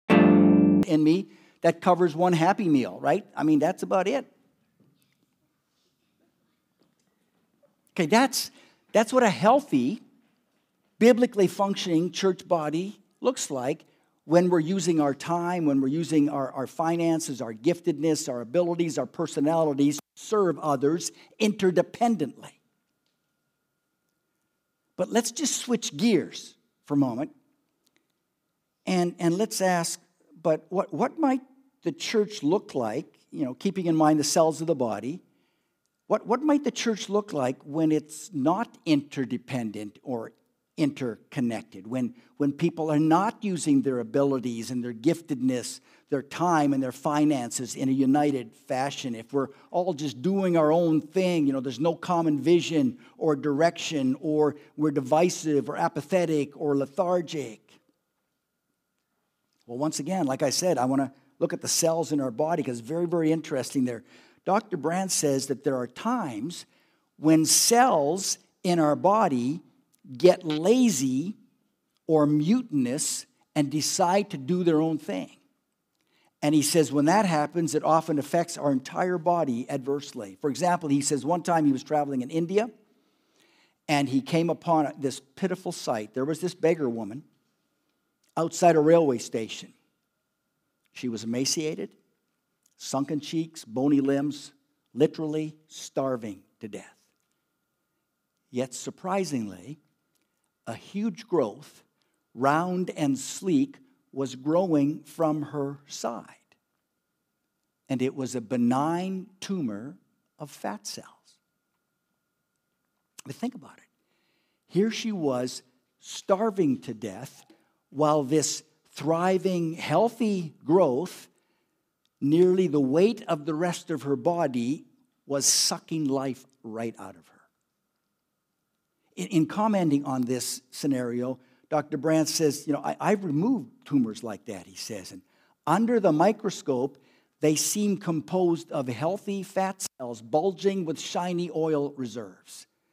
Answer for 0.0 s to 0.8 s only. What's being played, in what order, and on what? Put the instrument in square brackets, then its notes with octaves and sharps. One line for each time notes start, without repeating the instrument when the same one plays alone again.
[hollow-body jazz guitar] G2 F3 A3 D4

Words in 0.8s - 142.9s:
in me that covers one happy meal, right? I mean, that's about it. Okay, that's, that's what a healthy, biblically functioning church body looks like when we're using our time, when we're using our, our finances, our giftedness, our abilities, our personalities to serve others interdependently. But let's just switch gears for a moment and, and let's ask but what, what might the church look like, you know, keeping in mind the cells of the body? What, what might the church look like when it's not interdependent or interconnected, when, when people are not using their abilities and their giftedness, their time and their finances in a united fashion, if we're all just doing our own thing, you know, there's no common vision or direction, or we're divisive or apathetic or lethargic. Well, once again, like I said, I want to look at the cells in our body because it's very, very interesting there. Dr. Brand says that there are times when cells in our body get lazy or mutinous and decide to do their own thing. And he says when that happens, it often affects our entire body adversely. For example, he says one time he was traveling in India and he came upon this pitiful sight. There was this beggar woman outside a railway station. She was emaciated, sunken cheeks, bony limbs, literally starving to death. Yet surprisingly, a huge growth, round and sleek, was growing from her side. And it was a benign tumor of fat cells. But think about it. Here she was starving to death while this thriving, healthy growth, nearly the weight of the rest of her body, was sucking life right out of her. In, in commenting on this scenario, Dr. Brand says, you know, I, have removed tumors like that, he says. And under the microscope, they seem composed of healthy fat cells bulging with shiny oil reserves.